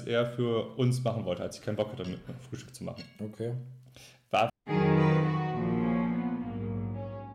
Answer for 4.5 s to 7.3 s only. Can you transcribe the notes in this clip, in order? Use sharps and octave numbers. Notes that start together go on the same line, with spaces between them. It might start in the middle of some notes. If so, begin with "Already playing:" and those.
F2 D#3 F#3 G#4
B4
F#4
A#1 A#2 F3
C#4
B3
A#1 G#2 F#3 A#3
C#4